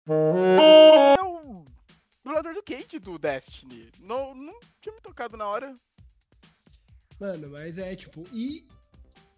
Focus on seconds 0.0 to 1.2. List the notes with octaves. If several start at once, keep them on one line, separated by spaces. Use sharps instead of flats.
D#3
F#3
D#4
D#4
C#4